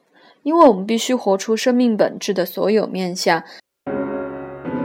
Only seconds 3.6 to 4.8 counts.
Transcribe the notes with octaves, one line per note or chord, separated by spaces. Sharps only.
C#2 C#3 G#3 C#4 F#4
C#3 F3 B3 D#4